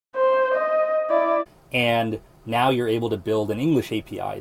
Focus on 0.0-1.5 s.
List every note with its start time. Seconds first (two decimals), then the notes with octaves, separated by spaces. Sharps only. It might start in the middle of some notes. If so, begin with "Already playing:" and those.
0.16 C5
0.54 D#5
1.10 E4 D5